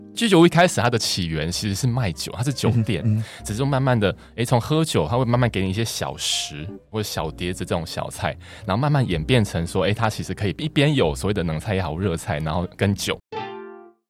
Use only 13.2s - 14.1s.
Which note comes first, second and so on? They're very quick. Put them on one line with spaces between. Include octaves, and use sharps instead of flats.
A4 G4 F4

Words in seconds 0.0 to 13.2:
居酒屋一开始它的起源其实是卖酒，它是酒店，嗯嗯、只是慢慢的，哎，从喝酒，它会慢慢给你一些小食或者小碟子这种小菜，然后慢慢演变成说，哎，它其实可以一边有所谓的冷菜也好，热菜，然后跟酒。